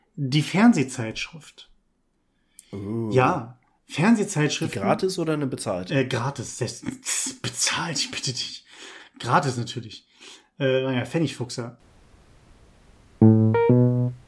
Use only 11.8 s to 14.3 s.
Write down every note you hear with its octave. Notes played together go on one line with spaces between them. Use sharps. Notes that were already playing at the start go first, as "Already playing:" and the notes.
A2
A#4
B2